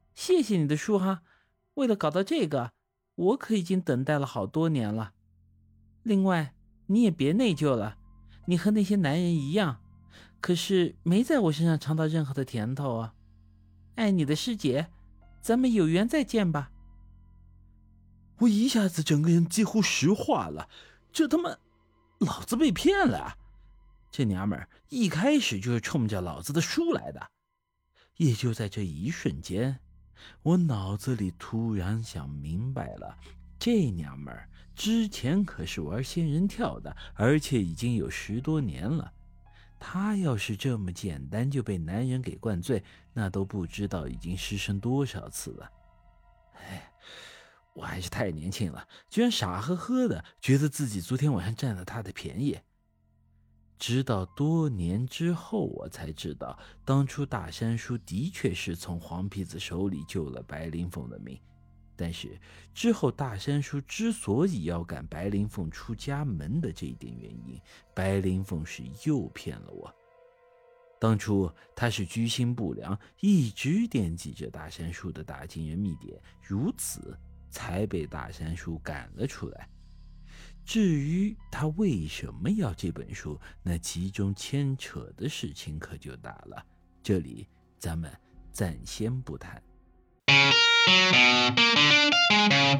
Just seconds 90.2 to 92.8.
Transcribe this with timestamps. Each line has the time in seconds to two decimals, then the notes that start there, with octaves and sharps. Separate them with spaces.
90.29 C#3
90.51 A#4
90.87 F#3
91.13 B2
91.58 A#3
91.76 D3
91.90 D4
92.12 F5
92.30 G#3
92.51 C#3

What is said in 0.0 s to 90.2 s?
谢谢你的书哈，为了搞到这个，我可已经等待了好多年了。另外，你也别内疚了，你和那些男人一样，可是没在我身上尝到任何的甜头啊。爱你的师姐。”咱们有缘再见吧。我一下子整个人几乎石化了，这他妈，老子被骗了！这娘们儿一开始就是冲着老子的书来的。也就在这一瞬间，我脑子里突然想明白了：这娘们儿之前可是玩仙人跳的，而且已经有十多年了。他要是这么简单就被男人给灌醉，那都不知道已经失身多少次了。哎，我还是太年轻了，居然傻呵呵的觉得自己昨天晚上占了他的便宜。直到多年之后，我才知道，当初大山叔的确是从黄皮子手里救了白灵凤的命。但是之后，大山叔之所以要赶白灵凤出家门的这一点原因，白灵凤是诱骗了我。当初他是居心不良，一直惦记着大山叔的大金人秘典，如此才被大山叔赶了出来。至于他为什么要这本书，那其中牵扯的事情可就大了。这里咱们暂先不谈。